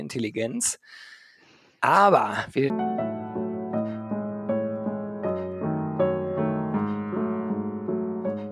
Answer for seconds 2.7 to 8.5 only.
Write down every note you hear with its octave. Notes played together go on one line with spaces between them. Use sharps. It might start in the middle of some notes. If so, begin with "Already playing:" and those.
Already playing: F#3 A3 A5
F#5
A2 E5
F#3 A3
A2 D#5
G#3
A2 C#5
G#3
F#2 D#5
D#3 A3
F#2 C#5
D#3 A3
G#2
F#3 A3
G#2
F#3 A3
G#2 C#5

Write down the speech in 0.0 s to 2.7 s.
Intelligenz. Aber wir